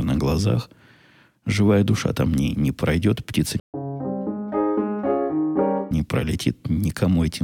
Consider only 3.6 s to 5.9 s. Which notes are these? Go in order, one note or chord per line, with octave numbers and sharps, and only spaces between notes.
C#3
G3 C4
G#3
D#4 G#4 C5
G#3
C#4 F4 G#4
D#3
G3 C#4 G4 A#4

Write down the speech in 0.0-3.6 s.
на глазах. Живая душа там не, не пройдет, птица